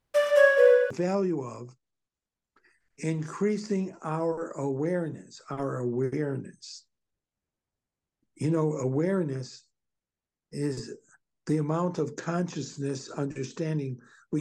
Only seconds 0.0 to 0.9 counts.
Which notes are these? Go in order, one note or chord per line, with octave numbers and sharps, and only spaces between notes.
D5
C#5
B4